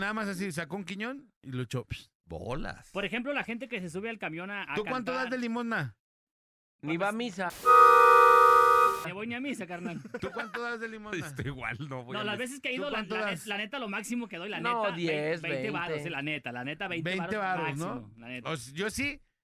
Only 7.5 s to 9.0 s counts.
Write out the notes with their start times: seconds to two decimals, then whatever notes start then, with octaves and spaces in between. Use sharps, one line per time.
7.65 G4 A#4 B4 D#6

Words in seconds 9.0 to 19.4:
Ni voy ni a misa, carnal. ¿Tú cuánto das de limosna? Estoy igual, no voy No, a las veces que he ¿Tú ido, la, neta, lo máximo que doy, la No, neta. 10, 20 20. varos, sí, la neta, la neta, 20, 20 varos, ¿no? máximo, la neta. O yo sí,